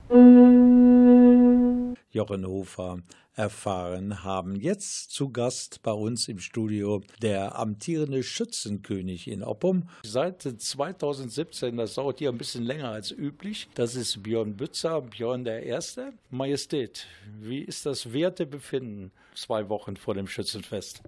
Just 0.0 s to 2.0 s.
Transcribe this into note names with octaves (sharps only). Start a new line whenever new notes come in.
B3
B3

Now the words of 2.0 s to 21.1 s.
Jochen Hofer erfahren haben. Jetzt zu Gast bei uns im Studio der amtierende Schützenkönig in Oppum. Seit 2017, das dauert hier ein bisschen länger als üblich. Das ist Björn Bützer, Björn der Erste. Majestät, wie ist das Wertebefinden zwei Wochen vor dem Schützenfest?